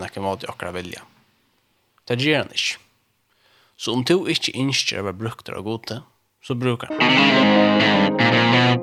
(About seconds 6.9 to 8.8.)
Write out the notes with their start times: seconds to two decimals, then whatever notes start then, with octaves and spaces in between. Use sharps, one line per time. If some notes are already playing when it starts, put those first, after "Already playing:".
Already playing: D#4
6.98 B2 D#3
7.09 C3
7.17 C#3 G#3
7.30 C3
7.37 C4
7.43 G#2
7.56 D#4
7.76 A2 D#3
7.87 G#2
7.94 G2 G#3
8.14 C4
8.21 A#2
8.32 A#2 F3
8.52 B2 F3